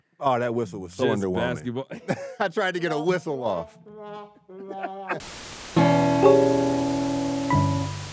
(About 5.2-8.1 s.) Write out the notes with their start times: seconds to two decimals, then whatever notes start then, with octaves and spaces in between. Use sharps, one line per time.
5.77 E2 B2 E3 C#4
6.23 G4 G#4 C#5
7.50 G2 D3 B5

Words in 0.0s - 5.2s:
Oh, that whistle was so just underwhelming. basketball, I tried to get a whistle off.